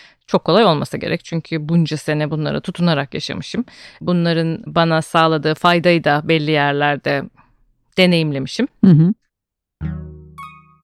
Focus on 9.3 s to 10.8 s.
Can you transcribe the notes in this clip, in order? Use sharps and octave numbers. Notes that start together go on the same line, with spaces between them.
D#2 D#3 F#3
C#6
D#6